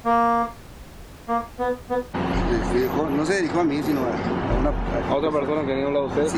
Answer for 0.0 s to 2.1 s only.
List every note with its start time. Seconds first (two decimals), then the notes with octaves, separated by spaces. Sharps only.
0.05 A#3
1.28 A#3
1.59 B3
1.90 B3